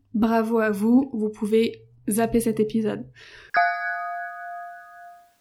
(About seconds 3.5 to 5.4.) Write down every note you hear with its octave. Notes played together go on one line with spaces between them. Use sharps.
F5 D#6 F#6 G#6